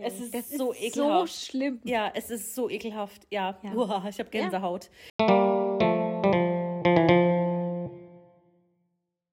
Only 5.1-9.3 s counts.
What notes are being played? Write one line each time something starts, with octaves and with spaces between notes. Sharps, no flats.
A3
G3 A#3
F3 A3
G3
F3
F3
E3
F3